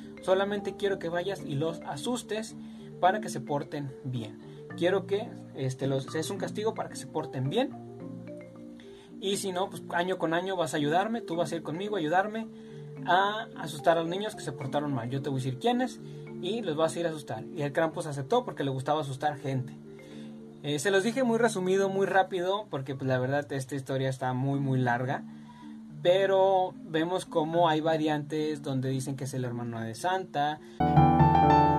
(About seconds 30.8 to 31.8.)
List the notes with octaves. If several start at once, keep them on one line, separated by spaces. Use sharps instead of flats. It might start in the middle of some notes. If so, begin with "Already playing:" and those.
Already playing: E2 D3 F#5
E2 G5
E2 A5
G5
D3
A5